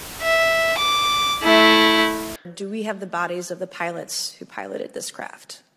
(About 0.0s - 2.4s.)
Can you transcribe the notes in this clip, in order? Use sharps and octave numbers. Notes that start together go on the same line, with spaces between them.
E5
D6
A3 E4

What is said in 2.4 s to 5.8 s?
Do we have the bodies of the pilots who piloted this craft?